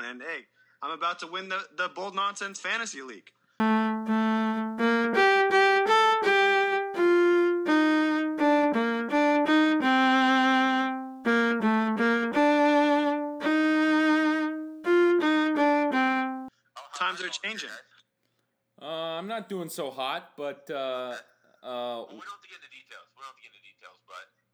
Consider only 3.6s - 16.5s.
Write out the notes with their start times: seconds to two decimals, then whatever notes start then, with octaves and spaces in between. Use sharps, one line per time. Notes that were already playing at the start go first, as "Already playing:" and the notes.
Already playing: A3
4.07 A3
4.79 A#3
5.15 G4
5.51 G4
5.87 A4
6.23 G4
6.95 F4
7.67 D#4
8.39 D4
8.74 A#3
9.10 D4
9.46 D#4
9.83 C4
11.25 A#3
11.62 A3
11.98 A#3
12.33 D4
13.42 D#4
14.85 F4
15.21 D#4
15.57 D4
15.93 C4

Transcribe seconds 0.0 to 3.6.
And hey, I'm about to win the the bold nonsense fantasy league.